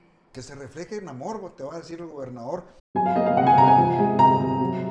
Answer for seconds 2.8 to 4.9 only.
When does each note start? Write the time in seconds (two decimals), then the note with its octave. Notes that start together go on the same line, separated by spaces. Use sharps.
2.95 F#3 G#5
3.06 F5
3.16 A#3 D#5
3.26 F5
3.36 C3 F#5
3.47 G#5
3.58 C3 A#5
3.68 G#5
3.78 F3
3.98 G#3
4.19 C3 A#5
4.40 C3
4.61 F#3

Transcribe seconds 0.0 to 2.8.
que se refleje en amor, te va a decir el gobernador.